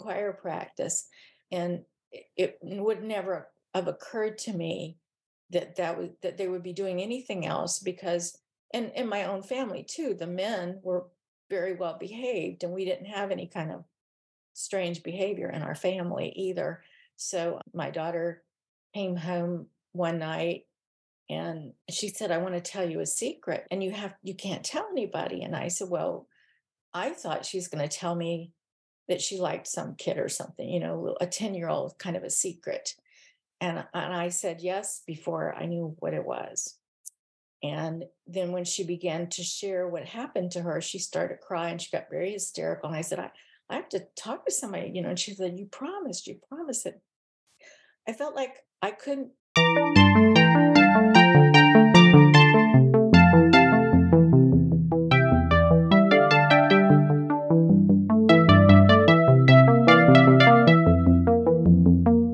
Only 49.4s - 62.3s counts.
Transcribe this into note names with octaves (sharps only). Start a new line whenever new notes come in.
E3 A#5 D6
D4
G2 A5 C6
A3
E3 G5 A#5
D4
G2 F5 A5
A3
F3 G5 A#5
D3
D3 G5 A#5
A3
F3 A#5 D6
D3
D3 A5 C6
A3
C3
A3
F2 F5 A5
E3
C3 F5 A5
A3
F2
E3
C3
E2
E2
E3
C3 E5 G5
E2
E2 D5
E3
G3 E5
D3 D5 F5
D3 F5 A5
D4 E5 G5
G3 E5 G5
D3
D3
D4
E3
G2
G2
A3
E3 E5
G2 D5
G2 E5
A3 D5
E3 E5
C3
C3 E5
A#3
E3 D5 F5
C3
E5
C3
D5 F5
A#3
E3 E5
F2
F2
A#3
E3
F2
F2
A#3